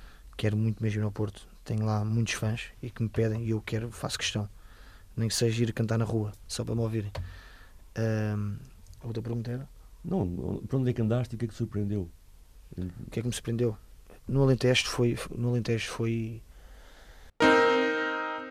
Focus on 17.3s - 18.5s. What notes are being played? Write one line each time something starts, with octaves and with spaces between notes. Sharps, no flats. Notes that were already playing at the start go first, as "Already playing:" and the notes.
C4 D#4 A#4